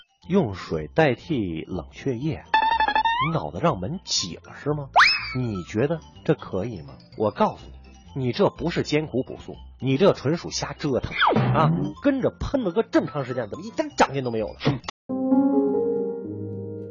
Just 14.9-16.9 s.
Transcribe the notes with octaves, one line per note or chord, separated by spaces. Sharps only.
G3 C4
C#4
G3
G#4
G3
A#4
G3
G#2
G3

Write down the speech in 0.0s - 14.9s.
用水代替冷却液？你脑子让门挤了是吗？你觉得这可以吗？我告诉你，你这不是艰苦朴素，你这纯属瞎折腾啊！跟着喷了个这么长时间，怎么一点长进都没有了？